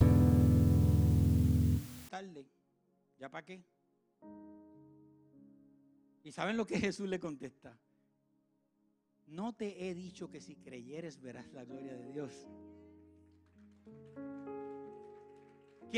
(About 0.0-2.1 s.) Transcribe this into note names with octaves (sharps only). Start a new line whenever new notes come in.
E2 G#2 B2 D3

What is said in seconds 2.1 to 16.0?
tarde. ¿Ya para qué? ¿Y saben lo que Jesús le contesta? No te he dicho que si creyeres verás la gloria de Dios. ¿Qué